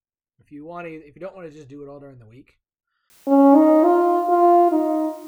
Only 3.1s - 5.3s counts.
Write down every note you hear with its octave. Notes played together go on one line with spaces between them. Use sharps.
C#4
D#4
F4
F4
D#4